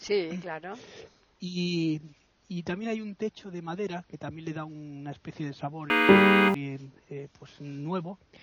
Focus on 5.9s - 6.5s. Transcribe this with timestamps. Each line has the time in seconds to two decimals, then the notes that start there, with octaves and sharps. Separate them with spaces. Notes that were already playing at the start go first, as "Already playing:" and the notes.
Already playing: A#3 D#4 G#4 B4
6.09 G3